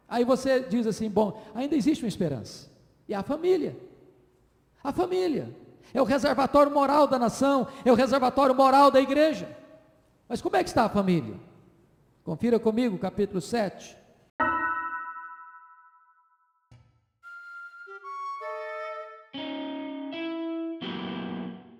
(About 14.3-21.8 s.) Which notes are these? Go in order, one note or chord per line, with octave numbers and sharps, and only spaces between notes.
B5 E6 F#6 A#6
F6
G4
C#6
A4 D#5
C#4 D#4
E4 E5
F#3 A#3 B3 E4 F#4 G4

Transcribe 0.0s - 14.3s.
Aí você diz assim: bom, ainda existe uma esperança, e a família. A família é o reservatório moral da nação, é o reservatório moral da igreja. Mas como é que está a família? Confira comigo, capítulo 7,